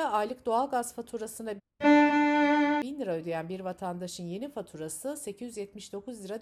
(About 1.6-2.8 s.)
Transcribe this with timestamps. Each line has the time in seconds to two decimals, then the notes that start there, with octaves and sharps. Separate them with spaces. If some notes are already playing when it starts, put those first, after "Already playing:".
1.81 D4
2.12 D4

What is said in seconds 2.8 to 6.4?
1000 lira ödeyen bir vatandaşın yeni faturası 879 lira